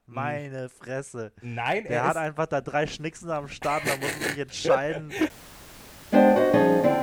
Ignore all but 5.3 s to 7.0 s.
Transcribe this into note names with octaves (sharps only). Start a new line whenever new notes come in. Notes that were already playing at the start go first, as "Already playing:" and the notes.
G#3 B3 D4 G4 C5 D5
F#4 C5 D#5
F3 G3 C#4 D#4 G#4 D#5
D3 C4 E4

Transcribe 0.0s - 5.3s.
Meine Fresse. Nein, Der hat einfach da drei Schnicksen am Start, da muss man sich entscheiden.